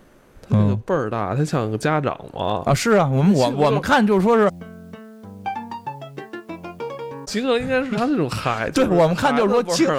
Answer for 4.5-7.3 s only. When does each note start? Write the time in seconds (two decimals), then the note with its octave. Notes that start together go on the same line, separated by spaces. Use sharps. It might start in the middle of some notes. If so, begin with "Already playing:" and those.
Already playing: F2
4.61 A3
4.93 A3
5.23 G2
5.46 G5
5.55 A#3 A5
5.71 A#5
5.86 C#3 A5
6.01 E5
6.18 A3 G4
6.33 F4
6.49 F2 E4
6.64 F4
6.80 C#2 A#4
6.90 C#5
6.99 A#4
7.11 C#3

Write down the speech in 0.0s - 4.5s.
他那个嗯辈儿大，他像个家长嘛。啊，是啊，我们我我们看就是说是。